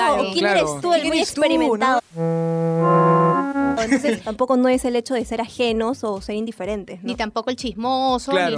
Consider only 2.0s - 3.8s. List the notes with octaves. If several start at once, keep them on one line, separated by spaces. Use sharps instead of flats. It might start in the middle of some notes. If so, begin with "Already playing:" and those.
E3
F#3 F4
C#4
E2 C#4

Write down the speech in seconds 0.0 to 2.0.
Claro. ¿Quién Claro. eres tú? El ¿Quién muy eres tú, experimentado.